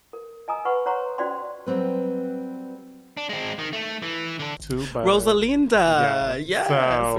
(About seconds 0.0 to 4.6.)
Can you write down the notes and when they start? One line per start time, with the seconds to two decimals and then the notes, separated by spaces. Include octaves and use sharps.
0.13 A#4
0.48 D#5 G#5 A#5 D#6 E6
0.65 B4 F#5 B5 C#6
0.86 C5 C#5 F#5 A#5 C6 C#6
1.18 C#4 F#4 C5 D5 G5 C6
1.66 F#3 G3 C4 B4
3.17 D4
3.29 G#3 C4
3.59 D#3
3.73 A3
4.02 E3
4.39 D3 D4